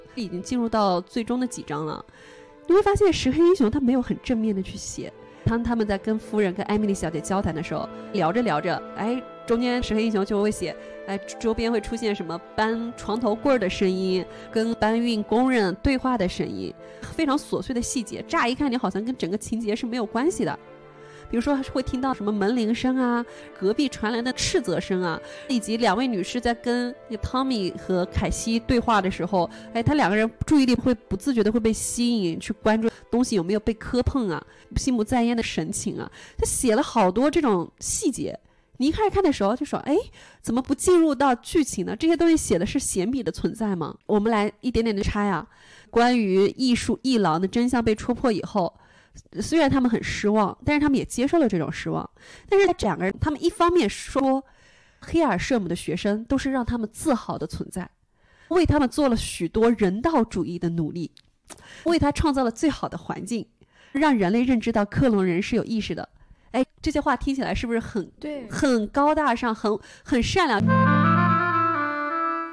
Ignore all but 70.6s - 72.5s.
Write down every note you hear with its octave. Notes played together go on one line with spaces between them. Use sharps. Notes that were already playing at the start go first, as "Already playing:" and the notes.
Already playing: A2 F3 A3
C5
D4
E4
F4
E4
F4
E4
D4
E4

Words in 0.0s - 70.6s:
已经进入到最终的几章了。你会发现，石黑英雄他没有很正面的去写。当他们在跟夫人跟艾米丽小姐交谈的时候，聊着聊着，哎，中间石黑英雄就会写，哎，周边会出现什么搬床头柜的声音，跟搬运工人对话的声音，非常琐碎的细节，乍一看你好像跟整个情节是没有关系的。比如说，还是会听到什么门铃声啊，隔壁传来的斥责声啊，以及两位女士在跟那个汤米和凯西对话的时候，哎，他两个人注意力会不自觉的会被吸引，去关注东西有没有被磕碰啊，心不在焉的神情啊。他写了好多这种细节。你一开始看的时候就说，哎，怎么不进入到剧情呢？这些东西写的是闲笔的存在吗？我们来一点点的拆啊。关于艺术一郎的真相被戳破以后，虽然他们很失望，但是他们也接受了这种失望。但是两个人，他们一方面说，黑尔舍姆的学生都是让他们自豪的存在，为他们做了许多人道主义的努力，为他创造了最好的环境，让人类认知到克隆人是有意识的。哎，这些话听起来是不是很对很高大上，很很善良？